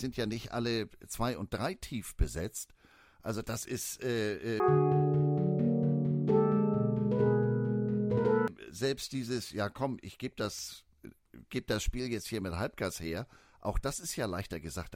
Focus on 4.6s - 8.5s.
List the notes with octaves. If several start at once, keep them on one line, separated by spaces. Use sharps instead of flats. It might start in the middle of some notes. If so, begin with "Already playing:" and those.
Already playing: F#4 G#4
D3
D3
D3
F#3
A#3
D3
D3
G#3 G4 A4
G#3
B2
G#3
B4
B2 G#4 A#4
B2
G#3
G#3
A#2 B4
A#4
A4 B4